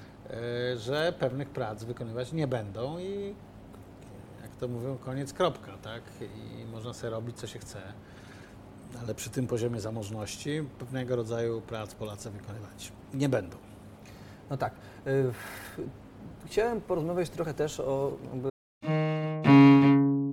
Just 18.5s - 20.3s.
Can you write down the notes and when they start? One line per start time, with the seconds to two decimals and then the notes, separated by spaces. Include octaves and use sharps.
18.85 D#3
19.44 C#3